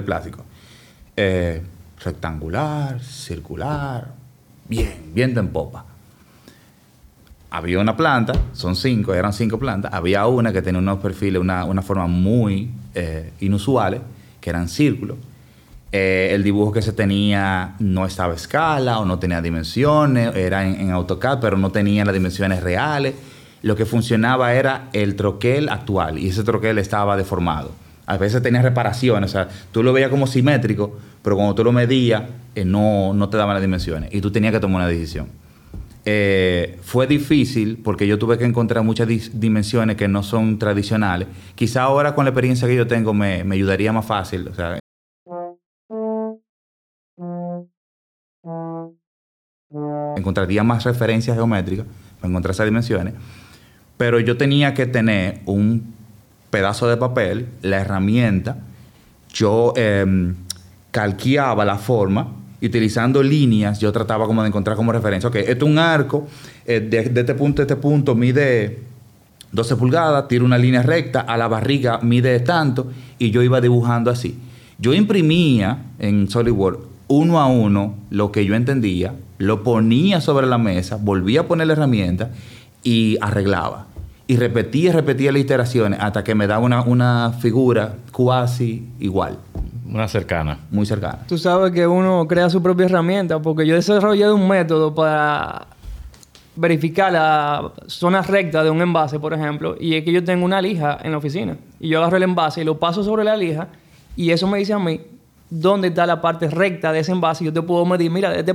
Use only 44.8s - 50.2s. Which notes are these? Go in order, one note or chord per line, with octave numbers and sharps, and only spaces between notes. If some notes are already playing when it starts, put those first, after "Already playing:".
F3
A3
F3
E3
D3